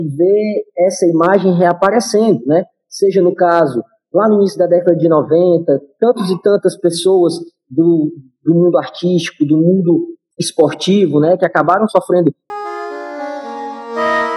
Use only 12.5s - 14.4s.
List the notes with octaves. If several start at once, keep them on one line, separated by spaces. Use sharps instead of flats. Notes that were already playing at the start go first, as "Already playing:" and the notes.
Already playing: G#4
F4
D4
C#4
A#3
A#3
E4 D#5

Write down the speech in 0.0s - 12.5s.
ver essa imagem reaparecendo, né? Seja no caso, lá no início da década de 90, tantos e tantas pessoas do, do mundo artístico, do mundo esportivo, né, que acabaram sofrendo